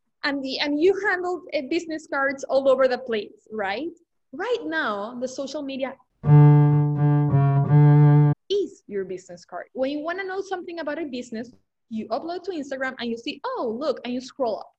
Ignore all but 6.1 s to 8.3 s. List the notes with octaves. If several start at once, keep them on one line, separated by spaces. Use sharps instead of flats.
D3
D3
C#3
D3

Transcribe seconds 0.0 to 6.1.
and the and you handled uh, business cards all over the place right? Right now the social media